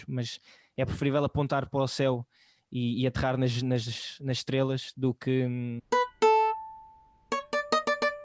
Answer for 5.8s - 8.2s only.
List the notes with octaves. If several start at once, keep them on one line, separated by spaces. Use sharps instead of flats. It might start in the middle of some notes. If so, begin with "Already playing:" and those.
B4
A4
C#5
D5
D#5
D5
D5